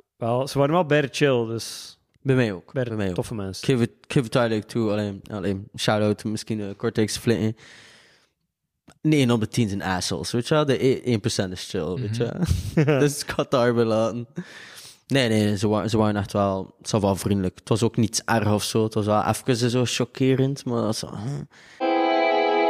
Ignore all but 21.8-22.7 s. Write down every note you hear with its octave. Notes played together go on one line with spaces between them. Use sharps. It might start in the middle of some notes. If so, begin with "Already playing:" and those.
Already playing: B3 C4 E4 G#4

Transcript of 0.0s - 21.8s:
wel, ze waren wel bij de chill, dus Bij mij ook. bij Bij mij de ook. toffe Ik mensen. geef het, ik geef het duidelijk toe. Alleen, alleen shout-out misschien uh, Cortex Flitten. 9 op de 10 zijn assholes, weet je wel? De 1% is chill, weet je wel? dus ik ga het daarbij laten. Nee, nee, ze waren, ze waren echt wel, ze waren vriendelijk. Het was ook niets erg of zo. Het was wel even zo chockerend, maar dat was, het